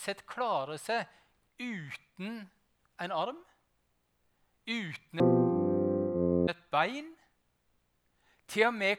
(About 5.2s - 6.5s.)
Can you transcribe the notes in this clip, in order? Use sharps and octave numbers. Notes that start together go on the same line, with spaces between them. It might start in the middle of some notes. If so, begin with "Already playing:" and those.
Already playing: B2 F3 C4 G4
G2
F2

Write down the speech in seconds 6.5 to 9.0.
et bein. Til og med